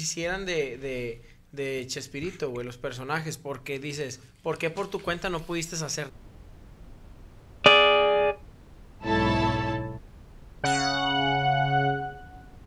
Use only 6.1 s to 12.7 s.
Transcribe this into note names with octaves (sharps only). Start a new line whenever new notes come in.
G#4 D5
B1 G#2 E4 A4 C#5 A5
C#3 F#5 F#6